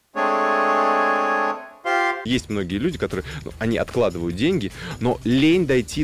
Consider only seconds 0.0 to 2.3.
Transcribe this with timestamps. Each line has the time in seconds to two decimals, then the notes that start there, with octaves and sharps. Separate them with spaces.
0.16 G#3 A3 C4 D4 G#4 C#5
1.85 F4 G4 C5 F5 C6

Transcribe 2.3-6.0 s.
есть многие люди, которые, ну, они откладывают деньги, но лень дойти